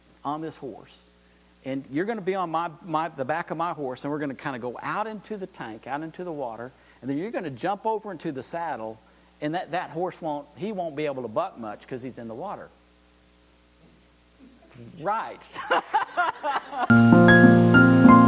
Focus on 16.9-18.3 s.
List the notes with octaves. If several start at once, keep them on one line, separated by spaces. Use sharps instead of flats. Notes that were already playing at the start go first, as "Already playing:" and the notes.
Already playing: A#2 F6
F3
G#6
A#2
C4 F6
A#2 C6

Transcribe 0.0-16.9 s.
on this horse. And you're going to be on my, my, the back of my horse, and we're going to kind of go out into the tank, out into the water, and then you're going to jump over into the saddle, and that, that horse won't, he won't be able to buck much because he's in the water. Right.